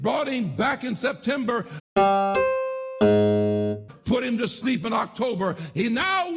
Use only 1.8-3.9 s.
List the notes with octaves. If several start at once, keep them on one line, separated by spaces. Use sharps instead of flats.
G3
C5
G#2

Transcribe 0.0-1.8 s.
brought him back in September,